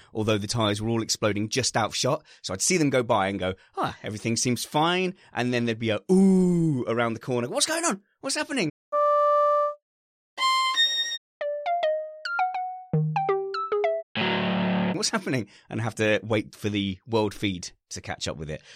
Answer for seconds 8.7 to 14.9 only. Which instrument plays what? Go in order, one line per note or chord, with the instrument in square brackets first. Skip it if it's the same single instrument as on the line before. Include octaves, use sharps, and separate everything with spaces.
[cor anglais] D5
[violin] C6
A#6
[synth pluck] D5
F5
D#5
F6
F#5
F#5
D#3
G5
G4
E6
G#4
E5
[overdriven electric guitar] A2 F#3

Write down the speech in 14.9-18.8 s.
What's happening? And have to wait for the world feed to catch up with it.